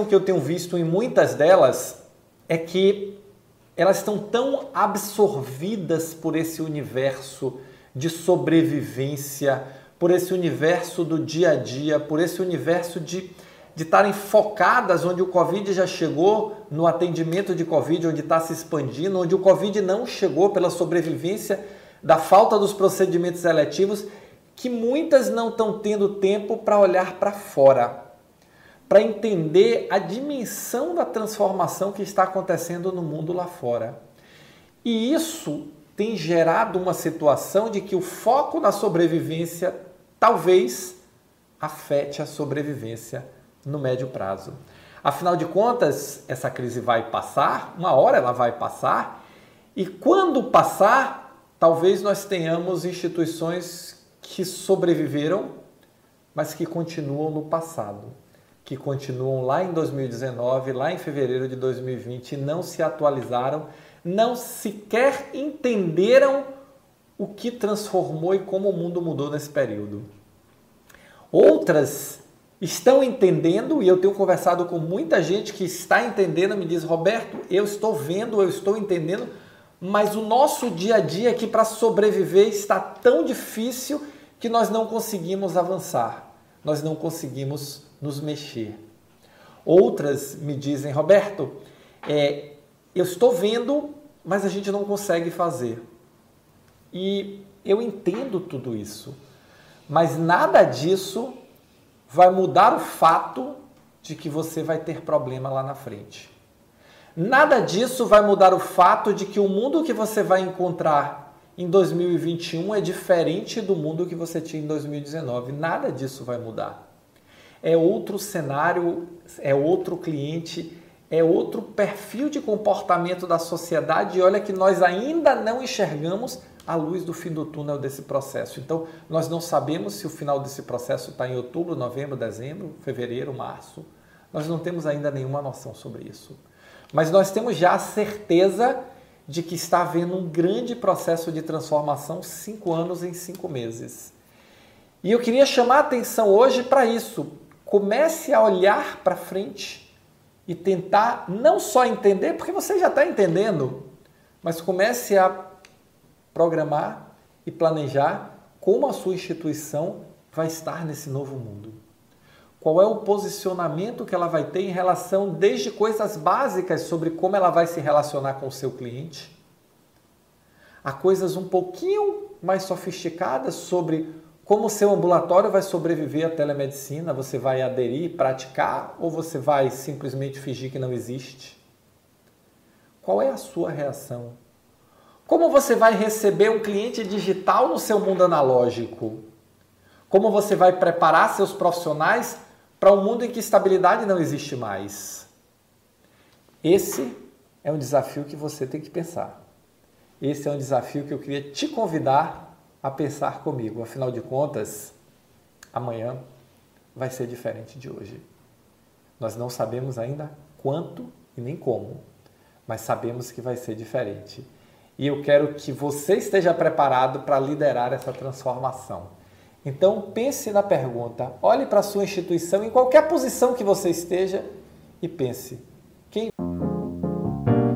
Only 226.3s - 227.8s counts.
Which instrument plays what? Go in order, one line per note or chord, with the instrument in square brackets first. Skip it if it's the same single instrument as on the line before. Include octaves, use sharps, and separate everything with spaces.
[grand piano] F2
D3 F3 G#3
F2
D3 F3 G#3
C#2
B2 G3 A#3 D4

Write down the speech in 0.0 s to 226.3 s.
que eu tenho visto em muitas delas é que elas estão tão absorvidas por esse universo de sobrevivência, por esse universo do dia a dia, por esse universo de de estarem focadas onde o Covid já chegou, no atendimento de Covid, onde está se expandindo, onde o Covid não chegou pela sobrevivência da falta dos procedimentos eletivos, que muitas não estão tendo tempo para olhar para fora, para entender a dimensão da transformação que está acontecendo no mundo lá fora. E isso tem gerado uma situação de que o foco na sobrevivência talvez afete a sobrevivência no médio prazo. Afinal de contas, essa crise vai passar, uma hora ela vai passar, e quando passar, talvez nós tenhamos instituições que sobreviveram, mas que continuam no passado, que continuam lá em 2019, lá em fevereiro de 2020 e não se atualizaram, não sequer entenderam o que transformou e como o mundo mudou nesse período. Outras estão entendendo, e eu tenho conversado com muita gente que está entendendo, me diz: Roberto, eu estou vendo, eu estou entendendo, mas o nosso dia a dia aqui para sobreviver está tão difícil que nós não conseguimos avançar, nós não conseguimos nos mexer. Outras me dizem, Roberto, é, eu estou vendo, mas a gente não consegue fazer. E eu entendo tudo isso, mas nada disso vai mudar o fato de que você vai ter problema lá na frente. Nada disso vai mudar o fato de que o mundo que você vai encontrar em 2021 é diferente do mundo que você tinha em 2019. Nada disso vai mudar. É outro cenário, é outro cliente, é outro perfil de comportamento da sociedade. E olha que nós ainda não enxergamos a luz do fim do túnel desse processo. Então, nós não sabemos se o final desse processo está em outubro, novembro, dezembro, fevereiro, março. Nós não temos ainda nenhuma noção sobre isso. Mas nós temos já a certeza de que está havendo um grande processo de transformação cinco anos em cinco meses. E eu queria chamar a atenção hoje para isso. Comece a olhar para frente e tentar não só entender, porque você já está entendendo, mas comece a programar e planejar como a sua instituição vai estar nesse novo mundo qual é o posicionamento que ela vai ter em relação desde coisas básicas sobre como ela vai se relacionar com o seu cliente, a coisas um pouquinho mais sofisticadas sobre como o seu ambulatório vai sobreviver à telemedicina, você vai aderir, praticar ou você vai simplesmente fingir que não existe? Qual é a sua reação? Como você vai receber um cliente digital no seu mundo analógico? Como você vai preparar seus profissionais para um mundo em que estabilidade não existe mais. Esse é um desafio que você tem que pensar. Esse é um desafio que eu queria te convidar a pensar comigo. Afinal de contas, amanhã vai ser diferente de hoje. Nós não sabemos ainda quanto e nem como, mas sabemos que vai ser diferente. E eu quero que você esteja preparado para liderar essa transformação. Então pense na pergunta, olhe para a sua instituição, em qualquer posição que você esteja, e pense: quem